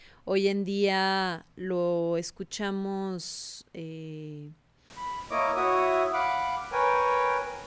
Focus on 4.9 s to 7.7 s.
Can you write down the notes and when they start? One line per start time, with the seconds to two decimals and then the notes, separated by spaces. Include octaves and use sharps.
4.97 B5
5.31 A#3 E4 C#5 D#5 D6
5.56 E4 F#4 C#5 E5 D#6
6.13 F5 F#5 B5 D6
6.72 A#4 B4 C#5 G5 G#5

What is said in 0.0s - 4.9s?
hoy en día lo escuchamos eh,